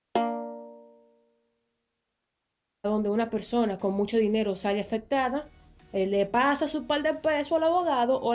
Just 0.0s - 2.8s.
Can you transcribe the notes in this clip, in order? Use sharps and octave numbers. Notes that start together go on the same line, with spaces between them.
A#3 D4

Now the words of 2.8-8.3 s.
donde una persona con mucho dinero sale afectada, le pasa su par de pesos al abogado o